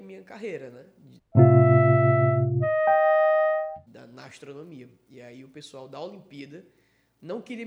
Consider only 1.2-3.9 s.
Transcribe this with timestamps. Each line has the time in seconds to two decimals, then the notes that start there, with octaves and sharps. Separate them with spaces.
1.35 A2 C3 F4 E5
2.63 D#5
2.87 G5